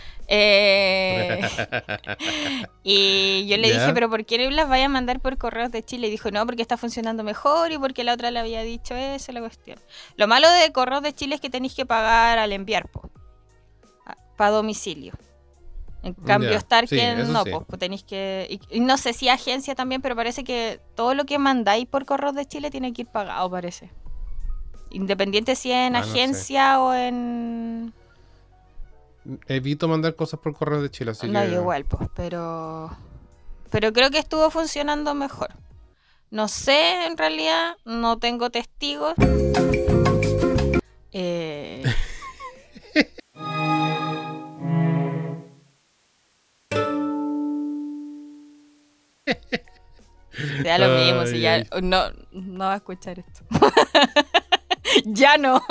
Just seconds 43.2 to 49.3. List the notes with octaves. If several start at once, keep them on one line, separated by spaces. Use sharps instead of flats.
C3 D#3 G#5 D#6
C#3 E3
D4 A4